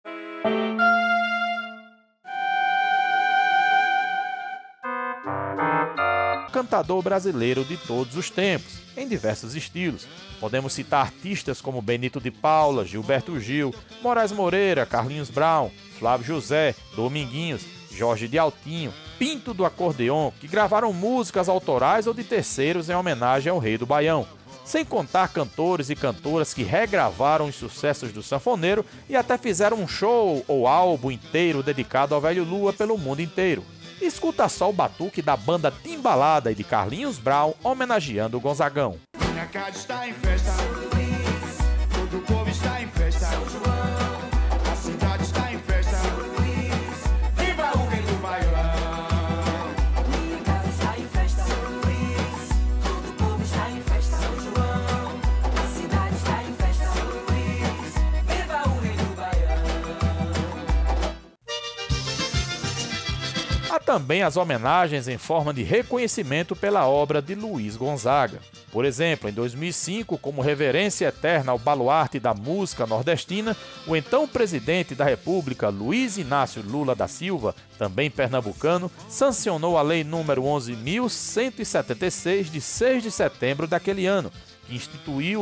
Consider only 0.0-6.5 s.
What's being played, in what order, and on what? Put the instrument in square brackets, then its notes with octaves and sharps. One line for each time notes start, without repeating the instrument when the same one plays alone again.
[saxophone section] G#3 C4 E4
[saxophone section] B2 F#3 G4 [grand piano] A3
[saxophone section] F5
[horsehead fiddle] F#5 G5
[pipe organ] B3 C5
G2 C3
D#3 E3 D4 D#4 G#4 A4
F#2 D5 F5 D#6 F6